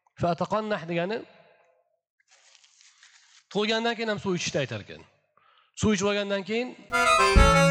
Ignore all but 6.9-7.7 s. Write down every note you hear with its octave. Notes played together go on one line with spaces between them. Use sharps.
B3 F5
E5 D#6
G3 C5
E3 C#4 A4
C#4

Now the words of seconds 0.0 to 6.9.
Fataqonnah degani to'ygandan keyin ham suv ichishni aytar ekan suv ichib olgandan keyin